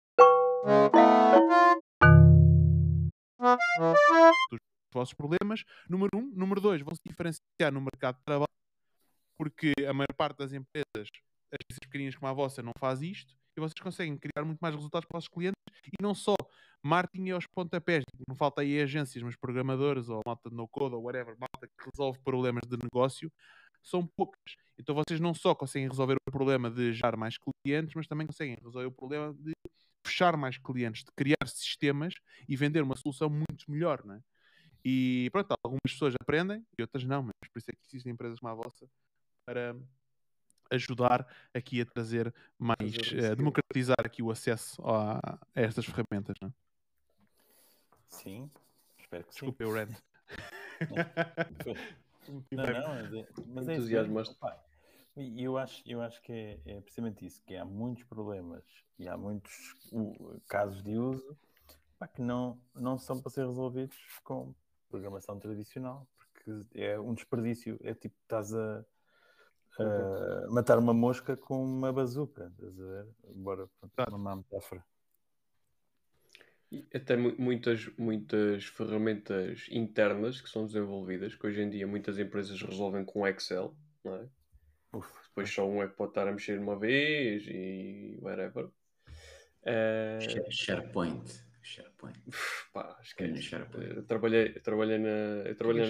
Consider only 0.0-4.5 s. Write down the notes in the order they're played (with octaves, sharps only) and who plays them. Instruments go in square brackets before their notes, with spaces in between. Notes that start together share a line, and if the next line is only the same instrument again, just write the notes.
[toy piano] B4 G5 C#6
[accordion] C#3 G#3
[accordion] A3 B3 [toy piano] E4 D#5 F5
[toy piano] E4 C#5
[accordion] F4
[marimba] F2 B2 D#3
[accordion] B3
F5
E3
D5
E4
C6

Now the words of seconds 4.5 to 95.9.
dos vossos problemas. Número um. Número dois, vão se diferenciar no mercado de trabalho, porque a maior parte das empresas agências pequeninas como a vossa não faz isto e vocês conseguem criar muito mais resultados para os clientes e não só marketing aos pontapés, tipo, não falta aí agências, mas programadores ou malta de no-code ou whatever, malta que resolve problemas de negócio, são poucas. Então vocês não só conseguem resolver o problema de gerar mais clientes, mas também conseguem resolver o problema de fechar mais clientes, de criar sistemas e vender uma solução muito melhor, não é? E pronto, algumas pessoas aprendem e outras não, mas por isso é que existem empresas como a vossa para ajudar aqui a trazer mais, uh, democratizar aqui o acesso a, a estas ferramentas. Não? É? Sim, espero que Desculpe, sim. eu rent. Não, não, mas é, mas é entusiasmo. E eu acho, eu acho que é, é, precisamente isso, que há muitos problemas e há muitos casos de uso pá, que não, não são para ser resolvidos com programação tradicional, porque é um desperdício, é tipo, estás a uh, matar uma mosca com uma bazuca, estás a ver? Bora, pronto, uma má metáfora. E até muitas, muitas ferramentas internas que são desenvolvidas, que hoje em dia muitas empresas resolvem com Excel, não é? Uf, Depois só um é que pode estar a mexer uma vez e whatever. Uh... SharePoint. SharePoint. Pá, esquece. SharePoint. Eu trabalhei, eu trabalhei na, eu trabalhei